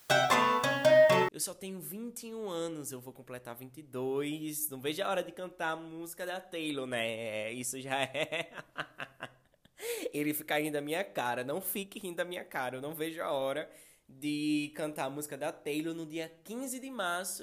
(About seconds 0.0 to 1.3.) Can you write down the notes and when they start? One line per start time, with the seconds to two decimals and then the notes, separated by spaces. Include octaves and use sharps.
0.10 E5 F#5 G5
0.30 A3 B3 C5 A5
0.64 C#4
0.85 D#4
1.10 F#3 A4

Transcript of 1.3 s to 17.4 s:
Eu só tenho 21 anos, eu vou completar 22. Não vejo a hora de cantar a música da Taylor, né? Isso já é. Ele fica rindo da minha cara. Não fique rindo da minha cara. Eu não vejo a hora de cantar a música da Taylor no dia 15 de março.